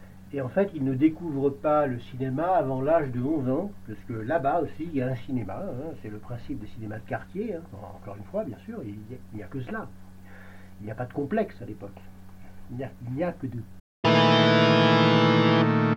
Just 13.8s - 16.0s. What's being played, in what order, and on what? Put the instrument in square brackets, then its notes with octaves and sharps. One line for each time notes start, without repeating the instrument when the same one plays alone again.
[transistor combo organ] A#2 D#3 A3 [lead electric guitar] E4 B4